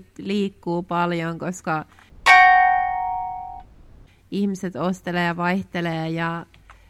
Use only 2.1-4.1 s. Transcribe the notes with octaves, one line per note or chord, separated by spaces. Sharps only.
F#5 G5 A#5 C#6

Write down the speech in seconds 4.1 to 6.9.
ihmiset ostelee ja vaihtelee ja